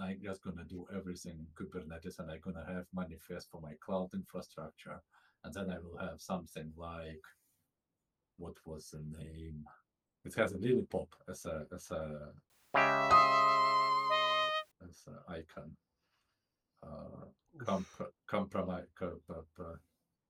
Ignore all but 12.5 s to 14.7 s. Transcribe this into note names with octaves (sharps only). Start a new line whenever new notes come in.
C#3 G#3 G4 E5
C6 D#6
D#5